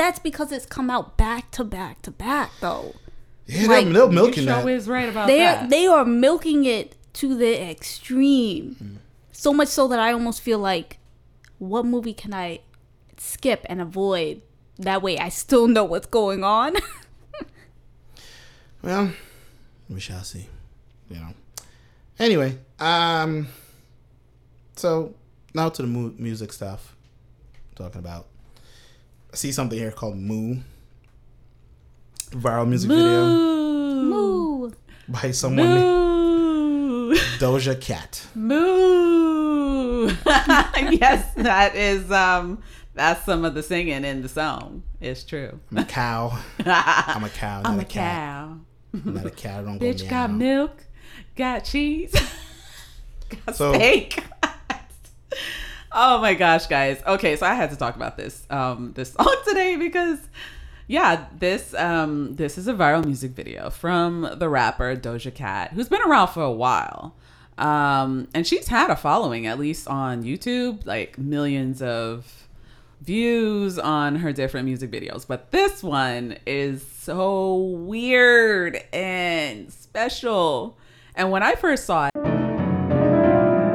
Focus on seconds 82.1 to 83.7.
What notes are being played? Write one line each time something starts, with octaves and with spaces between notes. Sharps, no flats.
D4
C3 E3 A3 D#4
F#2 C#3 F#3 B3
E2 C3 F3 G#3 D4
D#4
E4
A#2 G3 C4 F4
F3 G#3